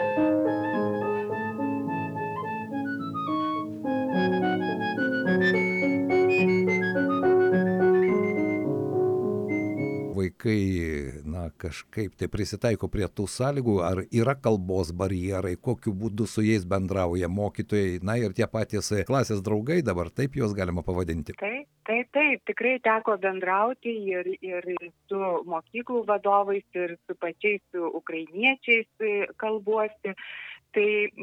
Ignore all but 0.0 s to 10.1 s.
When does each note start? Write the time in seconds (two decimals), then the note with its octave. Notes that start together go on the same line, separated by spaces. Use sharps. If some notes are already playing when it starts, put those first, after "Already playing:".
Already playing: G#3 C5 A5
0.17 D#4
0.45 A4 G#5
0.64 A5
0.73 G#3 G#5
0.91 G#5
1.01 G#4 A5
1.29 A3 A5
1.58 C#4 A5
1.86 E3 A5
2.15 G#4 A5
2.36 C6
2.42 A3 A5
2.71 C#4 G#5
2.85 F#6
2.99 E3 E6
3.14 D#6
3.27 D#4 C#6
3.56 A3
3.84 C4 G#5
4.08 A5
4.12 F#3 G#5
4.30 G#5
4.41 D#4 F#5
4.59 G#5
4.68 A3
4.79 G#5
4.97 C4 F#6
5.11 F#6
5.25 F#3 G#6
5.40 A6
5.53 A4 C#7
5.82 C#4
6.09 F#4 C#7
6.29 D#7
6.38 F#3
6.47 C#7
6.67 A4 C7
6.81 G#6
6.95 C#4 F#6
7.08 D#6
7.22 F#4 F#6
7.38 F#6
7.51 F#3 G#6
7.65 A6
7.79 F#4 F#6
7.94 A6
8.03 C#7
8.08 G#3 C7
8.22 C7
8.36 D#4 C7
8.65 C#3
8.93 F#4
9.21 G#3
9.49 D#4 C7
9.77 C#3 C#7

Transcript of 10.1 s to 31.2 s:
vaikai, na, kažkaip tai prisitaiko prie tų sąlygų, ar yra kalbos barjerai, kokiu būdu su jais bendrauja mokytojai, na ir tie patys klasės draugai, dabar taip juos galima pavadinti. Taip, taip, taip, tikrai teko bendrauti ir, ir su mokyklų vadovais, ir su pačiais su ukrainiečiais kalbuosi. Tai